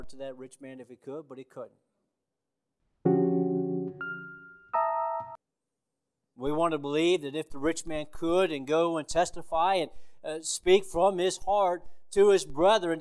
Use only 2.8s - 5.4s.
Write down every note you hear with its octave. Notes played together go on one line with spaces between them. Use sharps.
D3 F3 C#4 F#4 G4
F6
E5 A5 A#5 D#6 E6